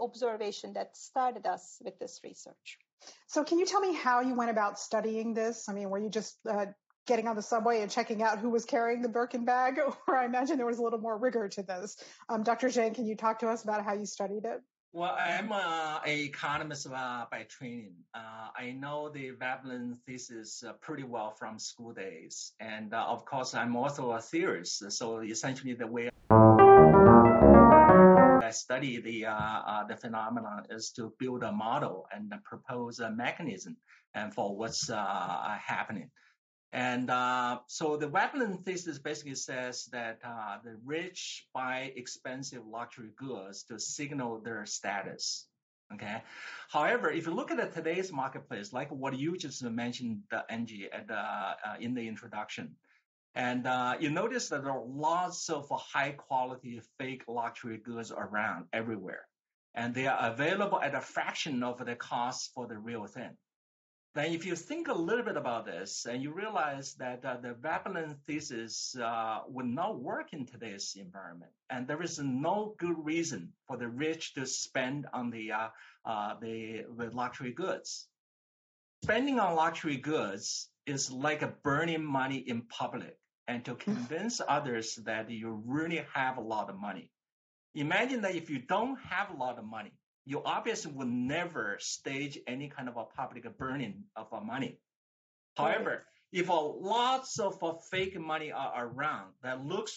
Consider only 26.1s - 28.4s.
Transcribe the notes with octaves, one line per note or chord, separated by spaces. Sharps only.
A2
G4
D#2
G3
A#2
E5
C#2
A#3
D#4
F#3
C4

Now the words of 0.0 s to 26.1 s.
observation that started us with this research. So, can you tell me how you went about studying this? I mean, were you just uh, getting on the subway and checking out who was carrying the Birkin bag? Or I imagine there was a little more rigor to this. Um, Dr. Zhang, can you talk to us about how you studied it? Well, I'm uh, an economist uh, by training. Uh, I know the Veblen thesis uh, pretty well from school days. And uh, of course, I'm also a theorist. So essentially, the way